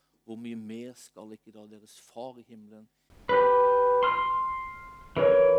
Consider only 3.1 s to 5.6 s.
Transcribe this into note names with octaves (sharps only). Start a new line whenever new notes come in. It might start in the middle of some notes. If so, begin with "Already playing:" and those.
G4 B4
C6 F6
E3 A#4 C#5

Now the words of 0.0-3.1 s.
hvor mye mer skal ikke da deres far i himmelen